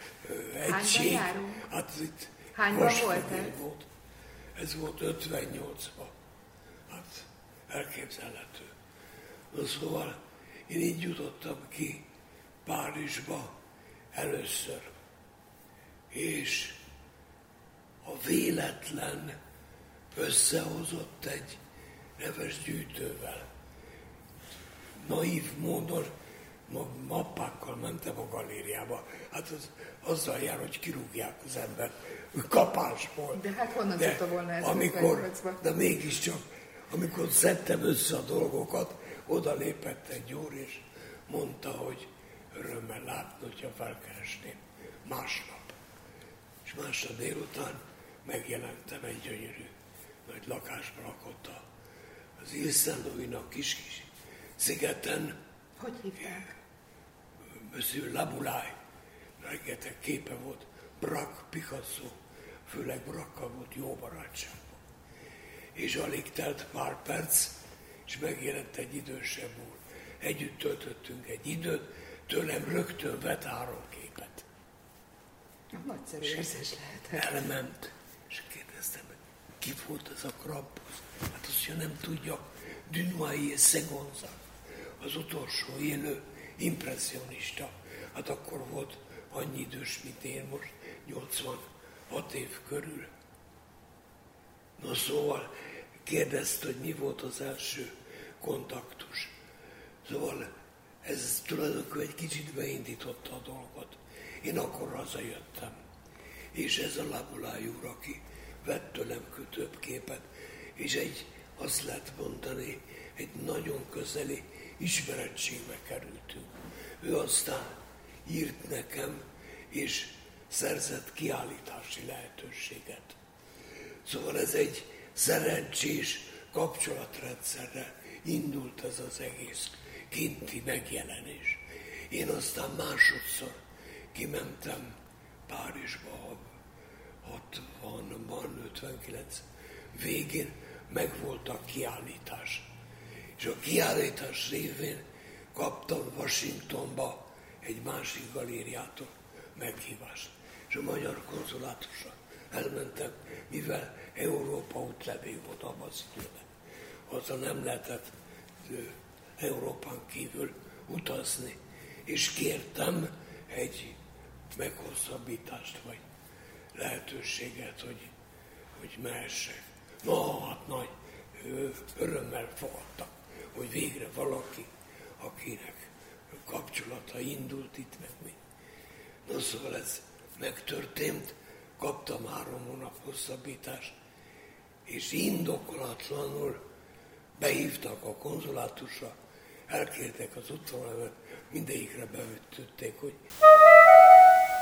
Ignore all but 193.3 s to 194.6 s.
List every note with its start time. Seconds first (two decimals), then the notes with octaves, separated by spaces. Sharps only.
193.43 D#5
193.56 D#5
193.65 E5
193.87 F#5
194.08 F#5